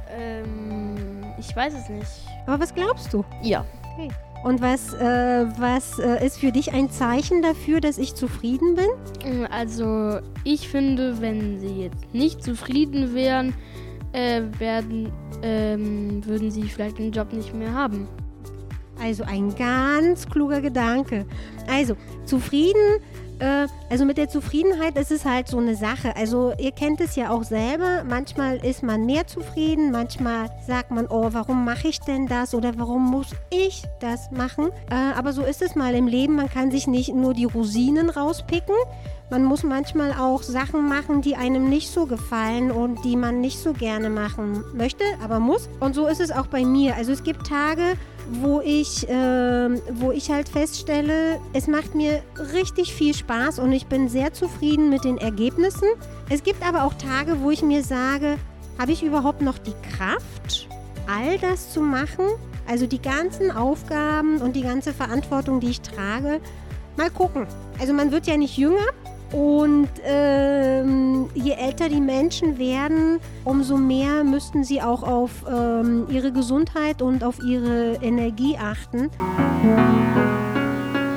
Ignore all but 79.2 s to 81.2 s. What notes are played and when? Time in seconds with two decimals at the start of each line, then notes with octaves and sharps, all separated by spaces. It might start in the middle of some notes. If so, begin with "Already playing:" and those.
Already playing: E2 F#3
79.38 E2 C#4
79.64 A3
79.77 B2
79.90 A3
80.16 G#3 B3
80.55 C#4
80.94 C#4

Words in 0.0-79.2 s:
Ähm, ich weiß es nicht. Aber was glaubst du? Ja. Okay. Und was, äh, was äh, ist für dich ein Zeichen dafür, dass ich zufrieden bin? Also, ich finde, wenn Sie jetzt nicht zufrieden wären, äh, werden, ähm, würden Sie vielleicht den Job nicht mehr haben. Also ein ganz kluger Gedanke. Also, zufrieden äh, also mit der Zufriedenheit ist es halt so eine Sache. Also ihr kennt es ja auch selber. Manchmal ist man mehr zufrieden, manchmal sagt man, oh, warum mache ich denn das oder warum muss ich das machen? Äh, aber so ist es mal im Leben. Man kann sich nicht nur die Rosinen rauspicken. Man muss manchmal auch Sachen machen, die einem nicht so gefallen und die man nicht so gerne machen möchte, aber muss. Und so ist es auch bei mir. Also es gibt Tage, wo ich, äh, wo ich halt feststelle, es macht mir richtig viel Spaß und ich bin sehr zufrieden mit den Ergebnissen. Es gibt aber auch Tage, wo ich mir sage, habe ich überhaupt noch die Kraft, all das zu machen? Also die ganzen Aufgaben und die ganze Verantwortung, die ich trage. Mal gucken. Also man wird ja nicht jünger, und ähm, je älter die Menschen werden, umso mehr müssten sie auch auf ähm, ihre Gesundheit und auf ihre Energie achten.